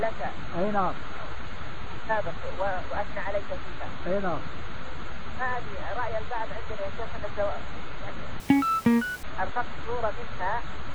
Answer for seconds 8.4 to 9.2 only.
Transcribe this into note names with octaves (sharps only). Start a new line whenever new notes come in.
C#4
E6
A#3
F#6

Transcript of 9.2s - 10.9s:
أرفقت صورة منها